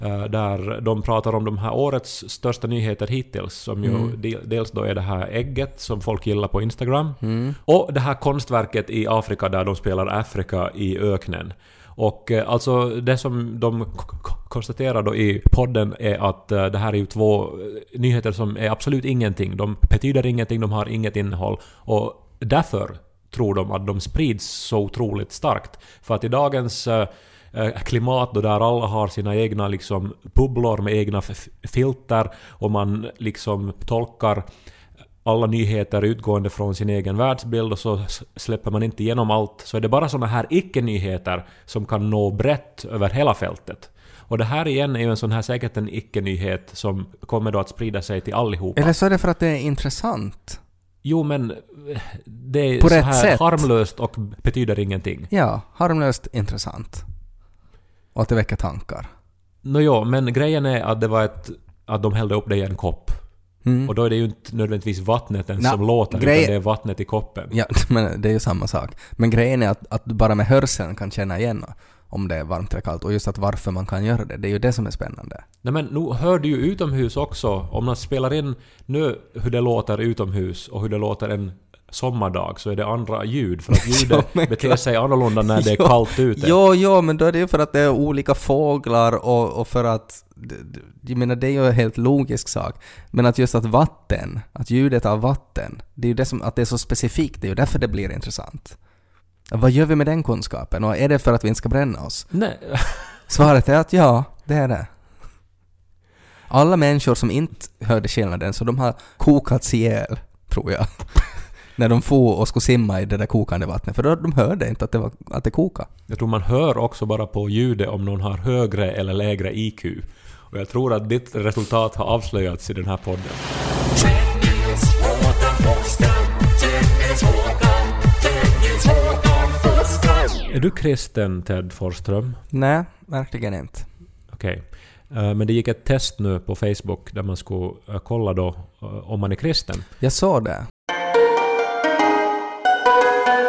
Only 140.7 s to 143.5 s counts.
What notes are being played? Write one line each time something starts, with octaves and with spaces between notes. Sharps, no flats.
F3
A#4
G4
F5
D#4
G#4
F#5
B4
G#4
B3